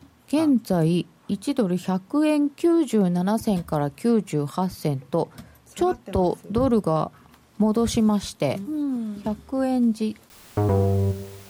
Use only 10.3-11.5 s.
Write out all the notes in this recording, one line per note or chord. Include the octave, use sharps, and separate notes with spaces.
G#2
G2